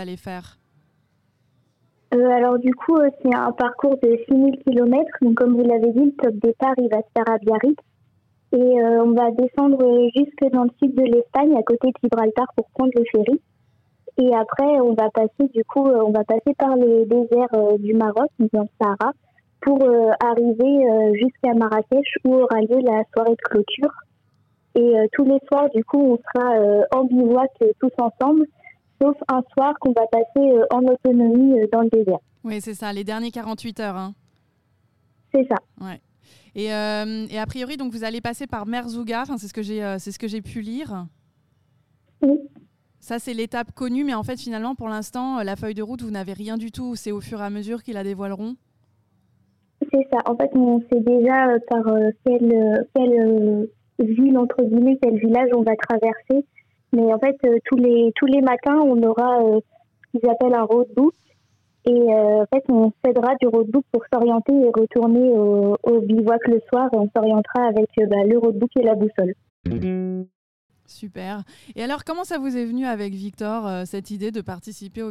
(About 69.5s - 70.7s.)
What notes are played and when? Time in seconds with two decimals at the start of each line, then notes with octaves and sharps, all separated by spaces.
69.66 F2
69.71 A#2
69.77 F2
69.82 F#3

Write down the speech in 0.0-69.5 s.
allez faire? Alors du coup, c'est un parcours de 6000 km. Donc comme vous l'avez dit, le top départ, il va se faire à Biarritz. Et on va descendre jusque dans le sud de l'Espagne, à côté de Gibraltar, pour prendre le ferry. Et après, on va passer du coup, euh, on va passer par les déserts euh, du Maroc, dans le Sahara, pour euh, arriver jusqu'à Marrakech où aura lieu la soirée de clôture. Et tous les soirs, du coup, on sera en bivouac tous ensemble, sauf un soir qu'on va passer en autonomie dans le désert. Oui, c'est ça, les derniers 48 heures. Hein. C'est ça. Ouais. Et, et, a priori, donc vous allez passer par Merzouga, c'est ce que j'ai, c'est ce que j'ai pu lire. Oui. Ça, c'est l'étape connue, mais en fait, finalement, pour l'instant, euh, la feuille de route, vous n'avez rien du tout. C'est au fur et à mesure qu'ils la dévoileront C'est ça. En fait, on sait déjà euh, par euh, quelle, ville, entre guillemets, quel village on va traverser. Mais en fait, tous, les, tous les matins, on aura ce qu'ils appellent un roadbook. Et en fait, on s'aidera du roadbook pour s'orienter et retourner au, bivouac le soir. Et on s'orientera avec bah, le roadbook et la boussole.